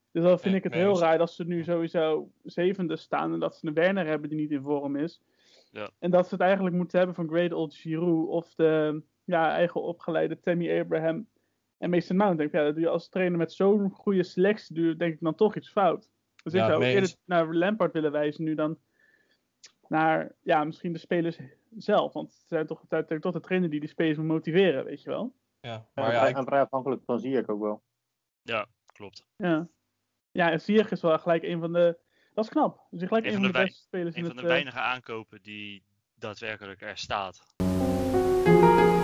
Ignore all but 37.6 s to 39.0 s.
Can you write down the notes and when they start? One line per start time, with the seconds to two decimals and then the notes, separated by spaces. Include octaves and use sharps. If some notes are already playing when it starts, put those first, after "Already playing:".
Already playing: F#2
37.80 C4
38.14 F#4
38.46 F3 G#4
38.63 A#4
38.78 G#4